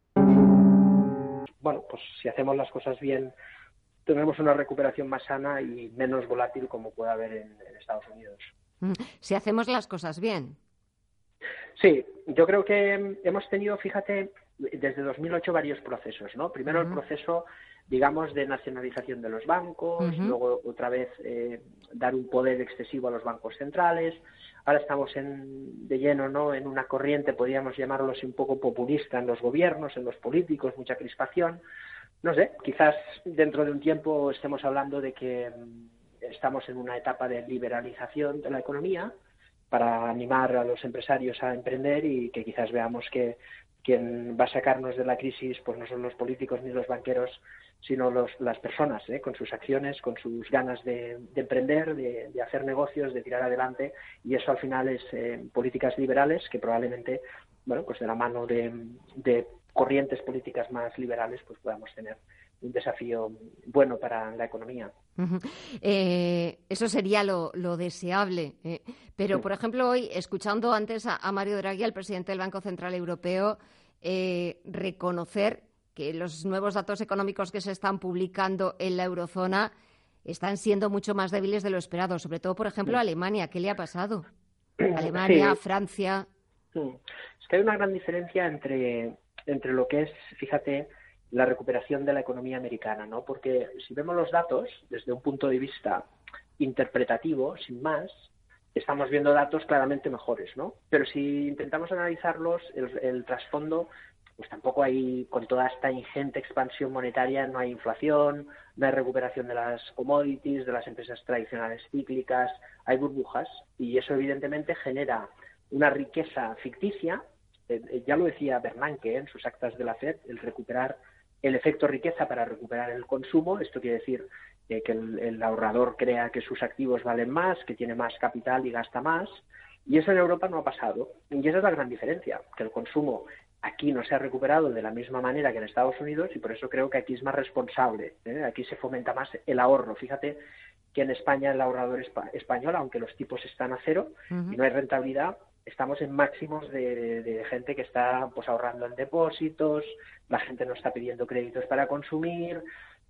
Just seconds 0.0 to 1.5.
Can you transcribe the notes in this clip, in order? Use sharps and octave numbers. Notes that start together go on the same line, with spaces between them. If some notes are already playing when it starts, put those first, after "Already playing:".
C#3 G3
C3
C#3
C3